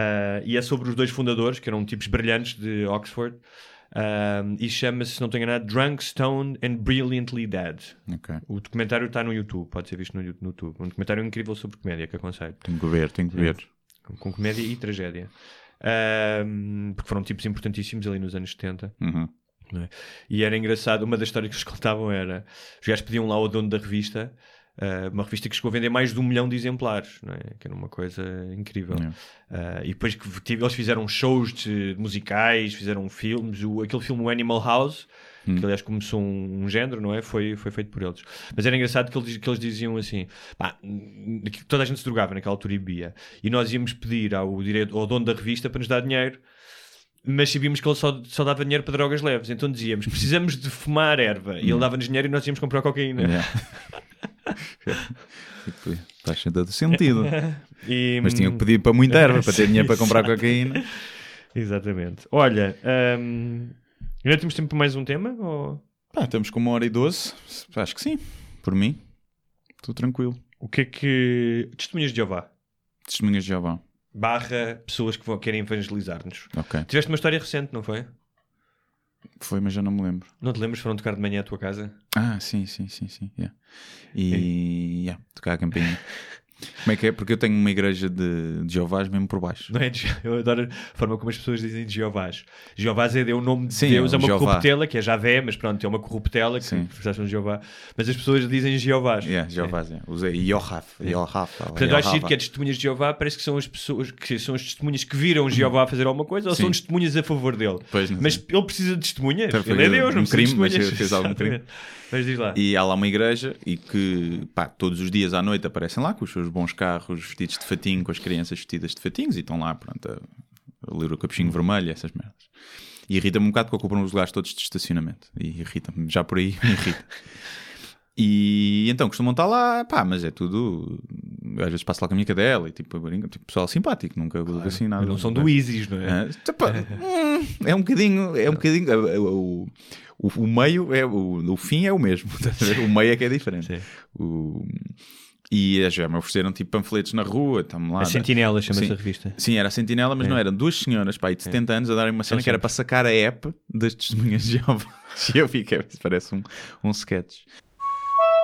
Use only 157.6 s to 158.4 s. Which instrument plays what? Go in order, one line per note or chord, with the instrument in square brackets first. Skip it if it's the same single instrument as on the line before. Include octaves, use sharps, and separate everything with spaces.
[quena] C#6
[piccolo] E5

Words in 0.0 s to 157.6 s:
e é sobre os dois fundadores, que eram tipos brilhantes de Oxford, ah, e chama-se, se não tenho enganado, Drunk, Stoned and Brilliantly Dead. Ok. O documentário está no YouTube, pode ser visto no, no YouTube. Um documentário incrível sobre comédia que aconselho. Tenho que ver, tenho que ver. Com, com comédia e tragédia. Ahm, porque foram tipos importantíssimos ali nos anos 70. Uhum. é? E era engraçado, uma das histórias que eles contavam era: os gajos pediam lá ao dono da revista, ah, uma revista que chegou a vender mais de um milhão de exemplares, não é? que era uma coisa incrível. É. Ah, e depois que tive- eles fizeram shows de musicais, fizeram filmes, o, aquele filme o Animal House. Que aliás começou um, um género, não é? Foi, foi feito por eles. Mas era engraçado que eles, que eles diziam assim: pá, toda a gente se drogava naquela altura e bebia. E nós íamos pedir ao, direito, ao dono da revista para nos dar dinheiro mas sabíamos que ele só, só dava dinheiro para drogas leves. Então dizíamos: precisamos de fumar erva. E ele dava-nos dinheiro e nós íamos comprar cocaína. Yeah. Tipo, Faz todo sentido. E, Mas tinha que pedir para muita erva para ter dinheiro para comprar cocaína. Exatamente. Olha, hum, ainda temos tempo para mais um tema? Ou... Pá, estamos com uma hora e doze. Acho que sim. Por mim, estou tranquilo. O que é que. Testemunhas de Jeová Testemunhas de Jeová. barra pessoas que vão, querem evangelizar-nos. Tiveste uma história recente, não foi? Foi, mas já não me lembro. Não te lembras? Foram tocar de manhã à tua casa? Ah, sim, sim, sim, sim. yeah. E yeah, tocar a campainha. Como é que é? Porque eu tenho uma igreja de, de Jeovás mesmo por baixo. Não é? de- Eu adoro a forma como as pessoas dizem de Jeovás. Jeovás é, é o nome de Sim, Deus, é é uma Jeová. corruptela, que é Javé, mas pronto, é uma corruptela que prestaste de Jeová. Mas as pessoas dizem Jeovás. Yeah, Jeovás, yeah. usei Yohaf. Yohaf. Portanto, acho que é testemunhas de Jeová, parece que são as pessoas que são as testemunhas que viram Jeová fazer alguma coisa ou Sim. são testemunhas a favor dele. Pois, mas sei. ele precisa de testemunhas. Então, ele é Deus, um não precisa crime, de mas testemunhas. fez algum crime. Mas diz lá. E há lá uma igreja e que, pá, todos os dias à noite aparecem lá com os seus bons carros vestidos de fatinho, com as crianças vestidas de fatinhos e estão lá, pronto, a, a ler o capuchinho vermelho, essas merdas. E irrita-me um bocado porque ocupam os lugares todos de estacionamento. E irrita-me, já por aí me irrita. E então costumam estar lá, pá, mas é tudo. Às vezes passo lá com a minha cadela e tipo, brinco, tipo pessoal simpático, nunca claro, assim nada. Não são do ISIS, não é? Ah, tipo, hum, é um bocadinho, é um bocadinho. uh, O, o, o meio é o, o fim é o mesmo, o meio é que é diferente. Sim. O, e já me ofereceram tipo panfletos na rua, estamos lá. A Sentinela chama-se a revista. Sim, era a Sentinela, mas não eram duas senhoras, pá, aí de 70 anos a darem uma cena São que era para sacar a app das testemunhas de Jeová. E eu fiquei, parece um, um sketch.